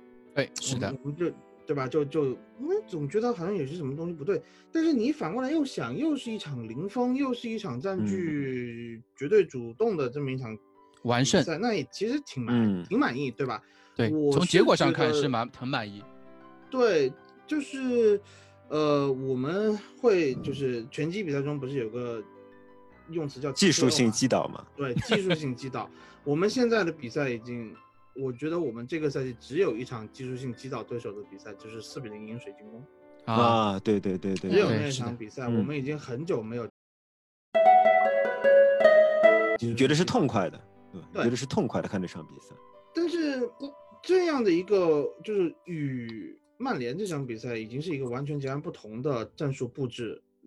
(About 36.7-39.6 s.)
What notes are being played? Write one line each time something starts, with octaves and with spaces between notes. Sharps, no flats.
E5
F#5
E5
C#5
B4
C#5
E5
D#5
E4 A4 E5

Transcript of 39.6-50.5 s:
你觉得是痛快的？对，觉得是痛快的看这场比赛。但是这样的一个就是与。曼联这场比赛已经是一个完全截然不同的战术布置